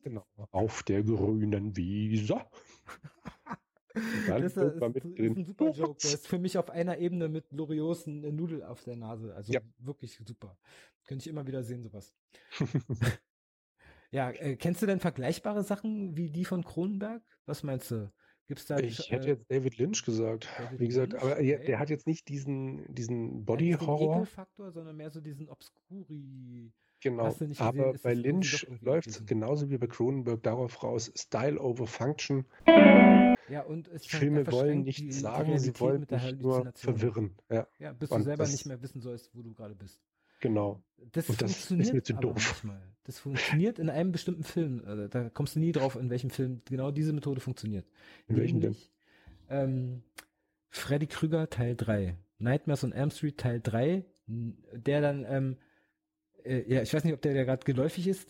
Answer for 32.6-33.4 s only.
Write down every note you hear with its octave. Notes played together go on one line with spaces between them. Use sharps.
E4
A2 G3 D4
C#4
B3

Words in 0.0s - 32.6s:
Genau. Auf der grünen Wiese. das ist, ist, ist, ein super Joke. Der ist für mich auf einer Ebene mit Lorios eine Nudel auf der Nase. Also ja. wirklich super. Könnte ich immer wieder sehen, sowas. ja, äh, kennst du denn vergleichbare Sachen wie die von Kronenberg? Was meinst du? Gibt's da ich hätte äh, jetzt David Lynch gesagt. David Wie gesagt, Lynch? aber okay. der hat jetzt nicht diesen, diesen Body-Horror. Faktor, sondern mehr so diesen Obscuri. Genau, aber bei Lynch läuft es genauso wie bei Cronenberg darauf raus, Style over Function.